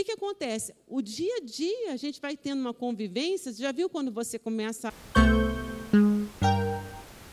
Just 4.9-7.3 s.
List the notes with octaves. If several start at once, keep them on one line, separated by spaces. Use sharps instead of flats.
C2 A3 B3 C5 C#6 G6
G#3
G2 A#4 G5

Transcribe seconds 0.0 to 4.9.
que acontece? O dia a dia a gente vai tendo uma convivência. Você já viu quando você começa